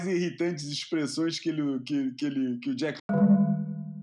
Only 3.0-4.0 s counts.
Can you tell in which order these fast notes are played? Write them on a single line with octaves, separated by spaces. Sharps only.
G3 D#3 G#3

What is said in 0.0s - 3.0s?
irritantes expressões que, ele, que, que, ele, que o Jack